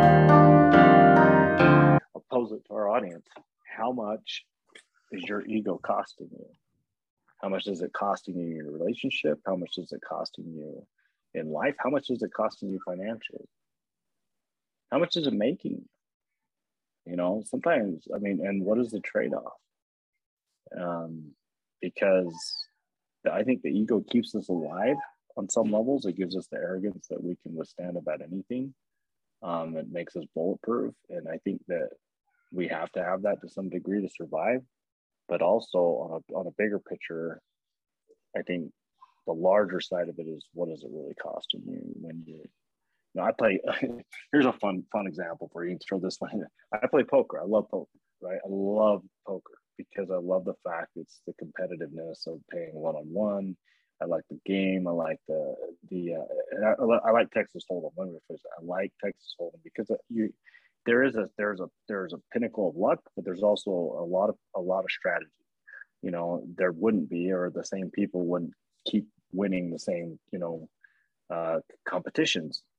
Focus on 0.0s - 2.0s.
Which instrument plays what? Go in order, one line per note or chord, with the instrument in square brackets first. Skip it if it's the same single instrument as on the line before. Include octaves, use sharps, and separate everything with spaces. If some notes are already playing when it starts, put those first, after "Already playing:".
Already playing: [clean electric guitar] D#2 D#3 G3 [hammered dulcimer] F3
[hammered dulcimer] D4
[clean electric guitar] F2 D#3 G3 [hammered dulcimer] F4
[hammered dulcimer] D#4
[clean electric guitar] D2 D3 F3 [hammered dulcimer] C4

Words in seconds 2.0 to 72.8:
I'll pose it to our audience. How much is your ego costing you? How much is it costing you in your relationship? How much is it costing you in life? How much is it costing you financially? How much is it making you? you know sometimes i mean and what is the trade-off um, because i think the ego keeps us alive on some levels it gives us the arrogance that we can withstand about anything um, it makes us bulletproof and i think that we have to have that to some degree to survive but also on a, on a bigger picture i think the larger side of it is what does it really costing you when you you know, I play. here's a fun fun example for you. Throw this one. In. I play poker. I love poker. Right. I love poker because I love the fact it's the competitiveness of paying one on one. I like the game. I like the the. Uh, I, I, like Texas Hold'em. Let me rephrase I like Texas Hold'em because you there is a there's a there's a pinnacle of luck, but there's also a lot of a lot of strategy. You know, there wouldn't be, or the same people wouldn't keep winning the same you know uh, competitions